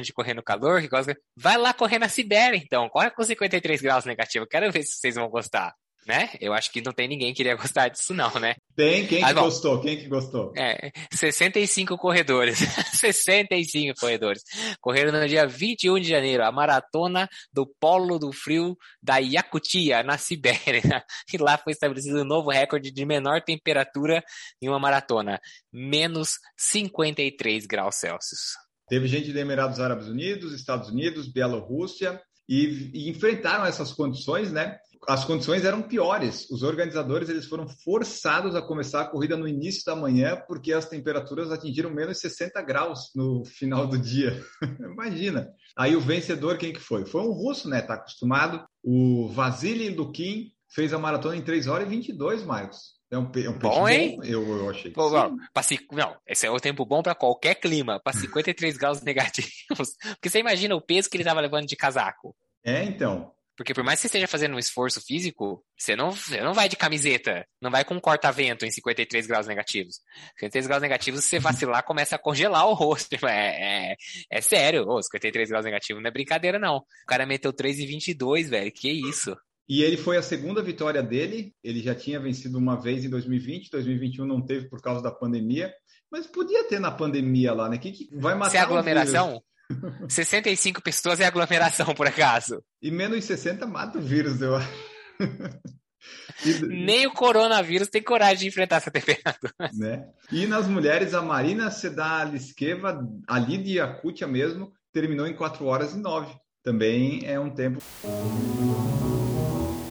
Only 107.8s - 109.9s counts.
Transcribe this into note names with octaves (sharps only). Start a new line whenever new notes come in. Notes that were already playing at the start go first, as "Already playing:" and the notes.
G#2 G#3
A2 A3
B2 B3
B2 B3
B2 B3
A2 A3
C#2 C#3
B1 B2
C#2 C#3
D#2 D#3
E2 E3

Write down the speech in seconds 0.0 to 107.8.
de correr no calor, que gostam, vai lá correr na Sibéria, então. Corre com 53 graus negativo. Quero ver se vocês vão gostar né? Eu acho que não tem ninguém que iria gostar disso, não, né? Tem, quem que gostou? Quem que gostou? É, 65 corredores. 65 corredores. Correram no dia 21 de janeiro, a maratona do Polo do Frio da Yakutia, na Sibéria. E lá foi estabelecido um novo recorde de menor temperatura em uma maratona. Menos 53 graus Celsius. Teve gente de Emirados Árabes Unidos, Estados Unidos, Bielorrússia, e, e enfrentaram essas condições, né? As condições eram piores. Os organizadores eles foram forçados a começar a corrida no início da manhã porque as temperaturas atingiram menos 60 graus no final do dia. Imagina. Aí o vencedor quem que foi? Foi um russo, né? Tá acostumado. O Vasily Lukin fez a maratona em 3 horas e 22, Marcos. É um, é um bom, hein? Bom, eu, eu achei. Não, não, esse é o tempo bom para qualquer clima, para 53 graus negativos. Porque você imagina o peso que ele estava levando de casaco. É, então. Porque por mais que você esteja fazendo um esforço físico, você não, você não vai de camiseta, não vai com um corta-vento em 53 graus negativos. 53 graus negativos, se você vacilar, começa a congelar o rosto. É, é, é sério, oh, 53 graus negativos não é brincadeira, não. O cara meteu 3,22, velho, que isso. E ele foi a segunda vitória dele. Ele já tinha vencido uma vez em 2020, 2021 não teve por causa da pandemia. Mas podia ter na pandemia lá, né? Que, que vai matar Se é aglomeração? 65 pessoas é aglomeração, por acaso. E menos 60 mata o vírus, eu acho. Nem o coronavírus tem coragem de enfrentar essa temperatura. Né? E nas mulheres, a Marina Sedaliskeva, ali de Yakutia mesmo, terminou em 4 horas e 9. Também é um tempo